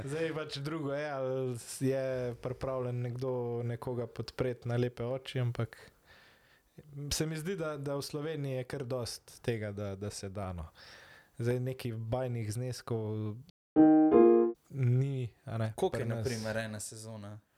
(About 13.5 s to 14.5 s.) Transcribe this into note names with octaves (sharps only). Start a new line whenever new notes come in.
D#3
A#3 F4 G#4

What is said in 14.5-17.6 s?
ni. Koliko je, na primer, ena sezona?